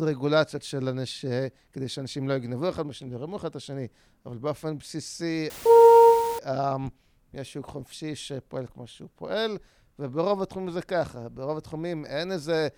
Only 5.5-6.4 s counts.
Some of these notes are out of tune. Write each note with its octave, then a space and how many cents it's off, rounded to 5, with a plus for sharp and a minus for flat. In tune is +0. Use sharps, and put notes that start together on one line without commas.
A#4 -10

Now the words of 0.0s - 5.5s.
רגולציות של אנש... כדי שאנשים לא יגנבו אחד מהשני, ירמו אחד את השני, אבל באופן בסיסי